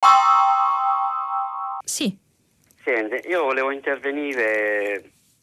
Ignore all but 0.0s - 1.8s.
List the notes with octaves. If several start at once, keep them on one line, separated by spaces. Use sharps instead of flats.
G5 A#5 C6 C#6 D#6 E6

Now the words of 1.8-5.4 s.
Sì. Senti, io volevo intervenire